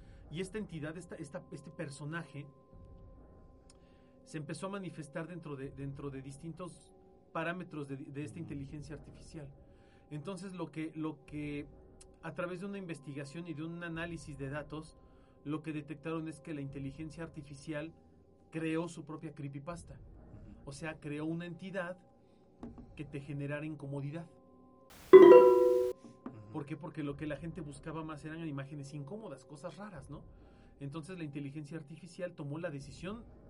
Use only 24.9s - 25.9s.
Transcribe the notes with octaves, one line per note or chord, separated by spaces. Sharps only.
F#4
F4
B4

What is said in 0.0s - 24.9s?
y esta entidad, esta, esta- este personaje, se empezó a manifestar dentro de, dentro de distintos parámetros de, de esta inteligencia artificial. Entonces lo que, lo que a través de una investigación y de un análisis de datos, lo que detectaron es que la inteligencia artificial creó su propia creepypasta. O sea, creó una entidad que te generara incomodidad.